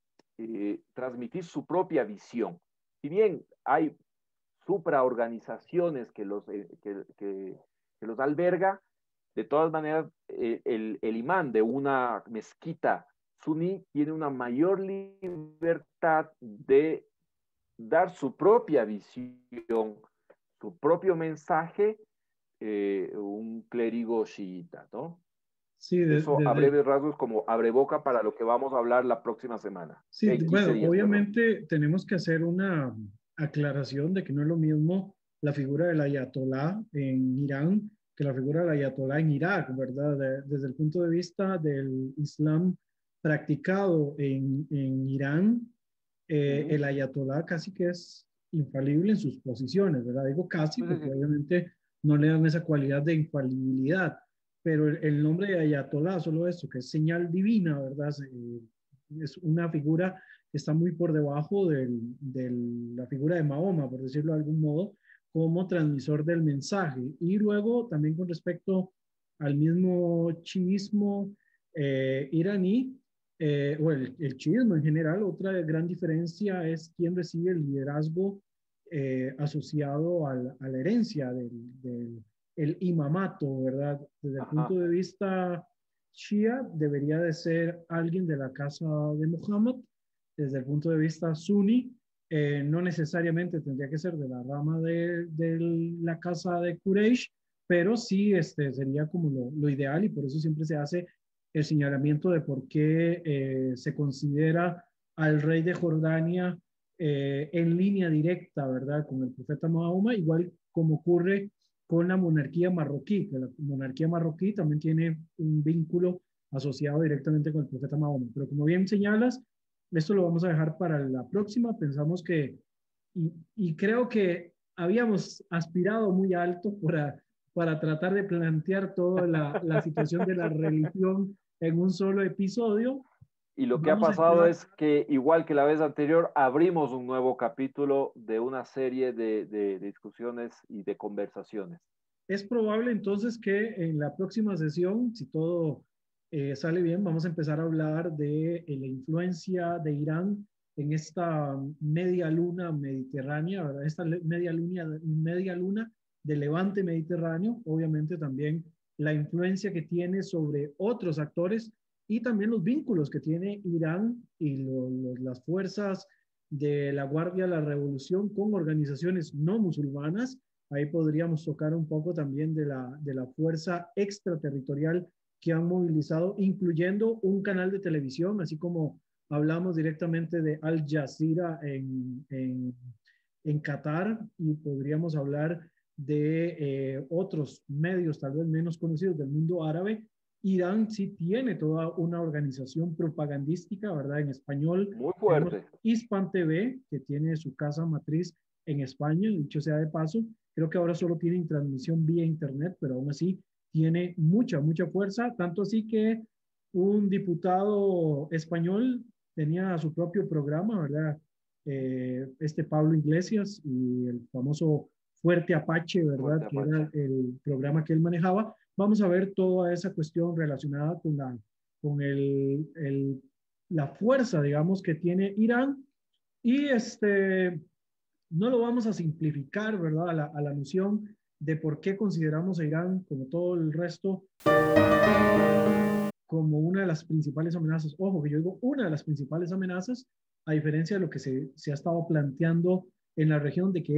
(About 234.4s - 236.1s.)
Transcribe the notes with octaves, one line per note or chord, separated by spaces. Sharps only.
D#3 D5
G#2 D#5
D5
G#3 D#5
D5
D#3
G#3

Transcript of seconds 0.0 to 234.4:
eh, transmitir su propia visión. Si bien hay supraorganizaciones que los, eh, que, los alberga, de todas maneras, eh, el, el, imán de una mezquita suní tiene una mayor libertad de dar su propia visión, su propio mensaje, eh, un clérigo chiita, ¿no? Sí, Eso a breves rasgos como abre boca para lo que vamos a hablar la próxima semana. Sí, bueno, obviamente tenemos que hacer una aclaración de que no es lo mismo la figura del ayatolá en Irán que la figura del ayatolá en Irak, ¿verdad? desde el punto de vista del Islam practicado en, en Irán, eh, el ayatolá casi que es infalible en sus posiciones, ¿verdad? Digo casi porque obviamente no le dan esa cualidad de infalibilidad, pero el, nombre de ayatolá, solo eso, que es señal divina, ¿verdad? es una figura que está muy por debajo de la figura de Mahoma, por decirlo de algún modo, como transmisor del mensaje. Y luego también con respecto al mismo chiismo eh, iraní, eh, o el, el, chiismo en general, otra gran diferencia es quién recibe el liderazgo eh, asociado a la herencia del, el imamato, ¿verdad? Desde el punto de vista shia, debería de ser alguien de la casa de Muhammad. Desde el punto de vista sunni, eh, no necesariamente tendría que ser de la rama de, la casa de Quraysh, pero sí este, sería como lo, lo, ideal y por eso siempre se hace el señalamiento de por qué eh, se considera al rey de Jordania eh, en línea directa, ¿verdad?, con el profeta Mahoma, igual como ocurre con la monarquía marroquí, que la monarquía marroquí también tiene un vínculo asociado directamente con el profeta Mahoma. Pero como bien señalas, esto lo vamos a dejar para la próxima. Pensamos que, y, creo que habíamos aspirado muy alto para, para tratar de plantear toda la, la situación de la religión en un solo episodio. Y lo que ha pasado es que, igual que la vez anterior, abrimos un nuevo capítulo de una serie de, de, discusiones y de conversaciones. Es probable entonces que en la próxima sesión, si todo eh, sale bien, vamos a empezar a hablar de eh, la influencia de Irán en esta media luna mediterránea, ¿verdad? esta media luna, media luna de levante mediterráneo, obviamente también la influencia que tiene sobre otros actores y también los vínculos que tiene Irán y las fuerzas de la Guardia de la Revolución con organizaciones no musulmanas. Ahí podríamos tocar un poco también de la, de la fuerza extraterritorial que han movilizado, incluyendo un canal de televisión, así como hablamos directamente de Al Jazeera en, en, en Qatar y podríamos hablar de eh, otros medios tal vez menos conocidos del mundo árabe, Irán sí tiene toda una organización propagandística, ¿verdad? En español. Muy fuerte. Hispan TV, que tiene su casa matriz en España, dicho sea de paso. Creo que ahora solo tienen transmisión vía internet, pero aún así tiene mucha, mucha fuerza, tanto así que un diputado español tenía su propio programa, ¿verdad? Eh, este Pablo Iglesias y el famoso Fuerte Apache, ¿verdad? que era el programa que él manejaba. Vamos a ver toda esa cuestión relacionada con la, con el, el, la fuerza, digamos, que tiene Irán. Y este, no lo vamos a simplificar, ¿verdad? A la, a la noción de por qué consideramos a Irán, como todo el resto,